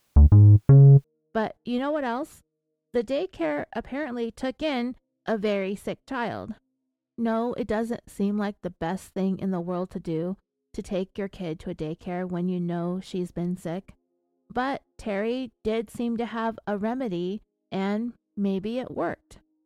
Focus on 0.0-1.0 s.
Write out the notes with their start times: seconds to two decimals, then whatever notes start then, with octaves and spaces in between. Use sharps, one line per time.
0.16 D2
0.32 G#2
0.69 C#3